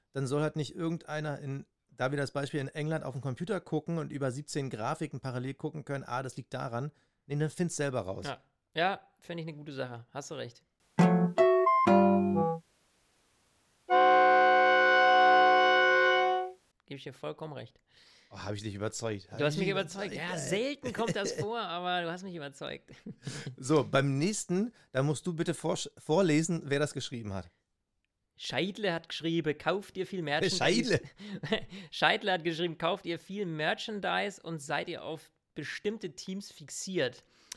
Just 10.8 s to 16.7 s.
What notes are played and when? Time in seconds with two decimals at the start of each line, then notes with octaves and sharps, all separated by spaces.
10.99 F3 F#3 A3
11.38 F#4 E5
11.66 C6
11.87 G2 G3 F4
12.34 E3
13.91 F#4 C5 F#5